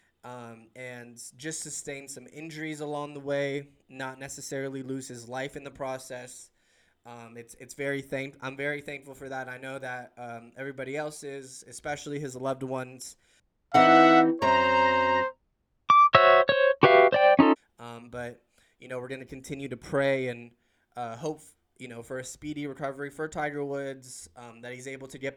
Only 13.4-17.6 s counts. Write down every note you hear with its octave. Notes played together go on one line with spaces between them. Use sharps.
E3 C4 D#4 E5 F#5
F#2 F#3 C4 C5 A#5
D6
F#4 C5 C#5 E5 E6
C5 C#5
F#4 G4 B4 E5 F5
C5 D5 G5
C#4 D#4 F4 A4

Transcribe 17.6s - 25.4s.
Um, but you know, we're going to continue to pray and uh, hope you know, for a speedy recovery for Tiger Woods, um, that he's able to get